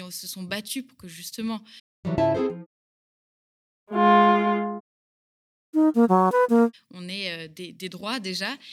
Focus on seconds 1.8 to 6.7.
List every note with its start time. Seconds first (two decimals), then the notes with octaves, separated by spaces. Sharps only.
2.05 D3 E3 F#3 G3
2.18 G#2 C#3 E4 F4 E5 A5
2.35 C4 E4 G#4 A4 C5
2.50 F3
3.91 G#3 F4
5.74 D#4
5.95 A#3
6.09 F#3
6.32 B4
6.50 A#3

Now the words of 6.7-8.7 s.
on ait euh, des, droits déjà.